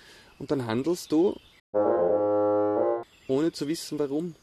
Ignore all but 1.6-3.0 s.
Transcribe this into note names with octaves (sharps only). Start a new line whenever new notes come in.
G#2
A#2
F2
G#2
A#2